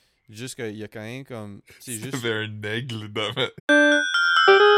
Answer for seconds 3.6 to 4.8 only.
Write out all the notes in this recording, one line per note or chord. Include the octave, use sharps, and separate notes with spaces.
D4 G6
F#6
F6
E6
G4
G#4